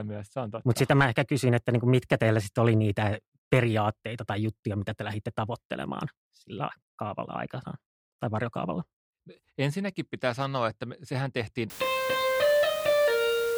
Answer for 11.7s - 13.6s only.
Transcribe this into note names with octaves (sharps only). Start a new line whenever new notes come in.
C5
C5
D5
D#5
D5
A#4